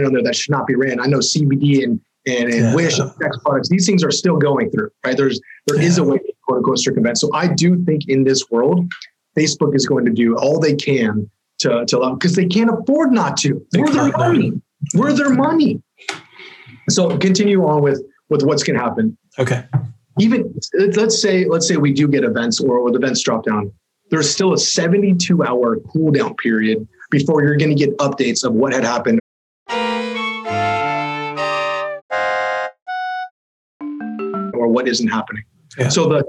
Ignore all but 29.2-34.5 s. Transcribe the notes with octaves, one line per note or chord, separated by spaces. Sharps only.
A3 A#3 G4 B4 F5 A#5
A4 C#6
G#2 F4 A4 F5
D3
G4 D5 A#5 C6 D#6
C5 D#5 F5 F#5 G#5
F#5
D4
A3
G4
G3